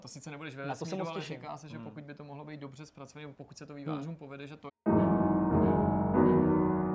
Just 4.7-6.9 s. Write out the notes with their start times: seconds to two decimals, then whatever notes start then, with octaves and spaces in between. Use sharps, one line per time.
4.86 G#1 F#2 E3 G#3 D#4
5.50 F#1 F#2 D#3 G#3
6.14 E2 D#3 F#3 B3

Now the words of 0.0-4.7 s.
To sice nebudeš ve Na to se moc ale říká se, že Hmm. pokud by to mohlo být dobře zpracované, nebo pokud se to vývářům povede, že to